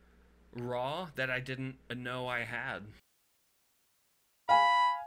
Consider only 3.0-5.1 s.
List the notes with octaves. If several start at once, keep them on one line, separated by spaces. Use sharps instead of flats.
F5 G#5 B5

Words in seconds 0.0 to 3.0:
raw that I didn't know I had.